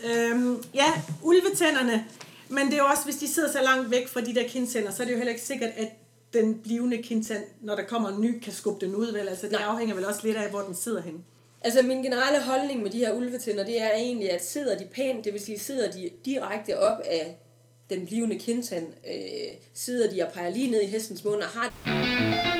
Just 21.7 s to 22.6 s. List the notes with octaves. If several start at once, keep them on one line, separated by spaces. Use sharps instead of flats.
D2
B3
A2
F5
F4